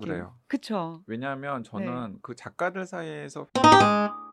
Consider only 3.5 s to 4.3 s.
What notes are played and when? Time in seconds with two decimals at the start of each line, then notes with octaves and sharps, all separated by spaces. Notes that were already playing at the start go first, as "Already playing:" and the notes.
3.55 C4
3.64 D#4
3.72 G4
3.80 G#3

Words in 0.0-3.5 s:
느낌. 그래요. 그쵸? 왜냐하면 저는 그 작가들 사이에서